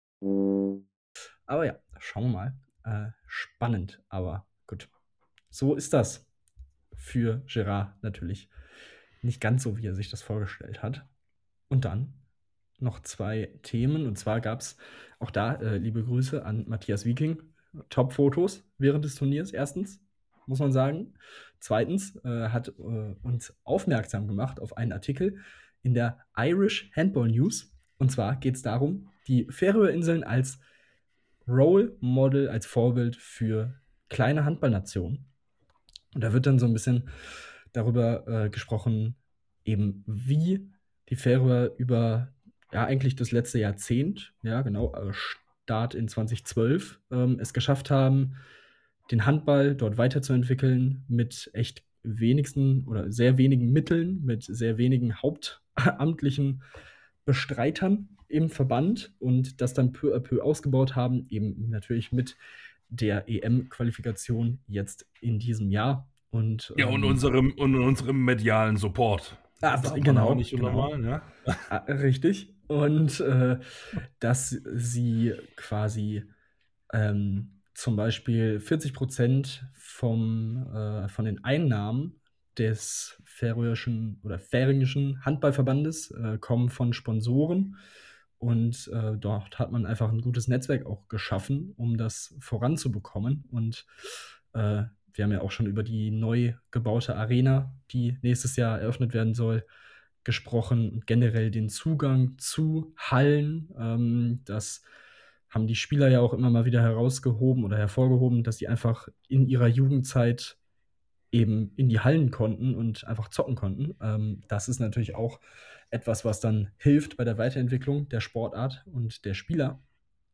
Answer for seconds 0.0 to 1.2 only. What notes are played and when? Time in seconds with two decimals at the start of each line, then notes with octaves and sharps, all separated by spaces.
0.23 G2